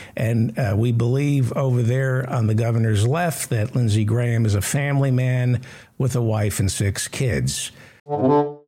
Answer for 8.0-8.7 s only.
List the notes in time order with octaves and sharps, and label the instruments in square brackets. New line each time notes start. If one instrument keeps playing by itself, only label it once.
[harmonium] D3
G#2
C3
D3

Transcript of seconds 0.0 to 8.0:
And uh, we believe over there on the governor's left that Lindsey Graham is a family man with a wife and six kids.